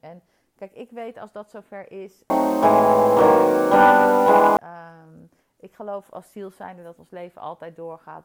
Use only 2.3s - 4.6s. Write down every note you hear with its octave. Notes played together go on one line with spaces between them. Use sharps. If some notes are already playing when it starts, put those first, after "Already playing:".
Already playing: F#3 A3 C4 D#4
A2 E3 G#3
D#3 F#3 A#3
G3 B3 D4
E3 G#3 B3